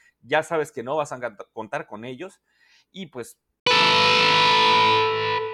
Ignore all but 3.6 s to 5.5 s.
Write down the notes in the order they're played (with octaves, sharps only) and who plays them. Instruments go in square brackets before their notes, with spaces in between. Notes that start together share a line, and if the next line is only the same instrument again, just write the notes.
[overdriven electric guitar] A4 B4